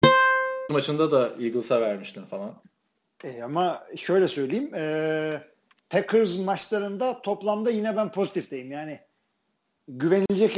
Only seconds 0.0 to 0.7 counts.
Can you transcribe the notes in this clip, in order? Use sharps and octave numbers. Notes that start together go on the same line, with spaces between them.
C5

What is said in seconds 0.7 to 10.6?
maçında da Eagles'a vermiştin falan. E, ama şöyle söyleyeyim. E, Packers maçlarında toplamda yine ben pozitifteyim. Yani güvenilecek